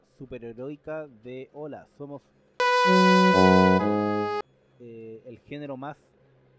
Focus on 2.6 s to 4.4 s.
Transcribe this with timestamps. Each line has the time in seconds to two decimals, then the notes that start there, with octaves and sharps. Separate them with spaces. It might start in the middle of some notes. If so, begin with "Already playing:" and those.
Already playing: B4
2.86 F#3
3.33 F#2
3.80 G#2 G#4